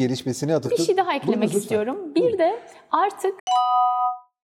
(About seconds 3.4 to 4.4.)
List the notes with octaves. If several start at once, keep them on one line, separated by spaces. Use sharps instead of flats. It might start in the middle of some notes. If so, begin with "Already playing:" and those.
F#5 B5 D#6